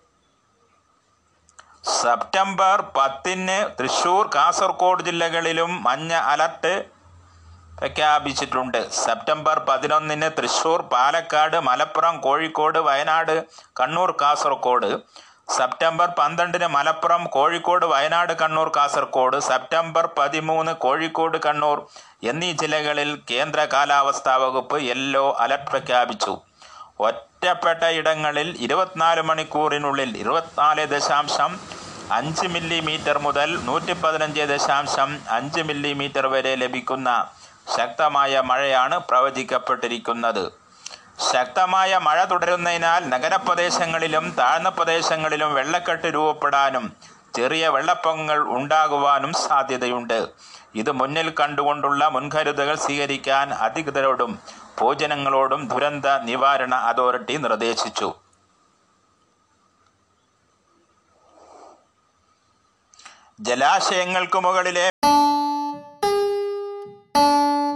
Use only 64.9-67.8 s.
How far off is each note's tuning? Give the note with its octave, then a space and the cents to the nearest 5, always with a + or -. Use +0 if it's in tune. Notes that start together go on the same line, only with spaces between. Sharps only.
D4 -20
G#4 -45
D4 -30